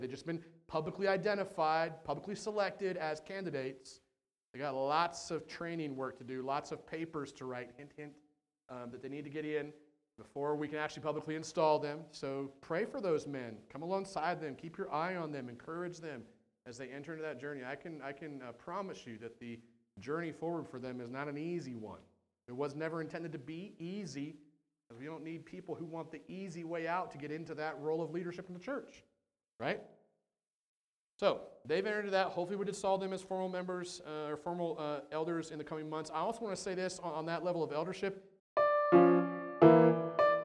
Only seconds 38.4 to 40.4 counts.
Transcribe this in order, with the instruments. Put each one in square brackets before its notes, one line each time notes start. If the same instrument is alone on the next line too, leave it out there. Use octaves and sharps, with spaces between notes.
[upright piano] D5
F3 C#4 F4
E3 A#3 E4
D5